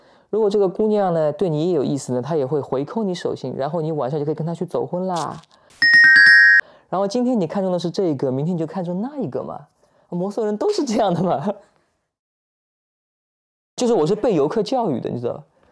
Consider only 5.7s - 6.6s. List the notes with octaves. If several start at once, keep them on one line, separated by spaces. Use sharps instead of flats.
A#6
A#6
G6
G#6
A#6